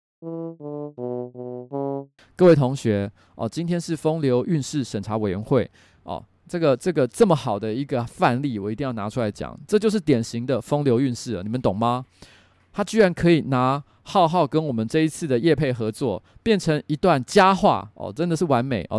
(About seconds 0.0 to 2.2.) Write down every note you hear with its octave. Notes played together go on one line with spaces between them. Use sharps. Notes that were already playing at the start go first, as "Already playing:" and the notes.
E3
D3
B2
B2
C#3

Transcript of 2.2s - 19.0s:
各位同学哦，今天是风流韵事审查委员会哦。这个这个这么好的一个范例，我一定要拿出来讲。这就是典型的风流韵事了，你们懂吗？他居然可以拿浩浩跟我们这一次的叶配合作，变成一段佳话哦，真的是完美哦。